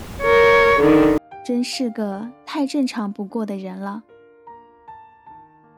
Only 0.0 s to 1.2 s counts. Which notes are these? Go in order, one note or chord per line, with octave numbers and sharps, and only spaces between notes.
A#4 C#5
D3 D#3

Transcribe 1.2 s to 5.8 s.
真是个太正常不过的人了。